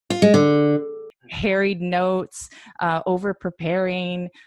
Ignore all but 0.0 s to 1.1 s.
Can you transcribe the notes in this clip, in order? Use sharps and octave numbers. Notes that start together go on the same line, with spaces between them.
F4
G#3
D3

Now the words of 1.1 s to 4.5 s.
harried notes, uh, over preparing.